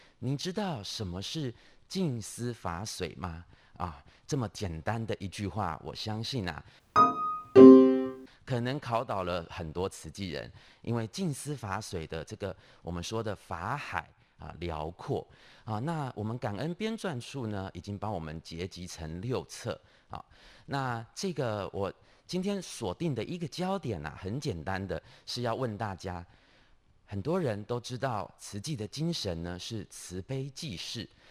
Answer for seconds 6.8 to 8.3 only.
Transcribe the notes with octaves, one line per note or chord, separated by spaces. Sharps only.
D#6
C4 G4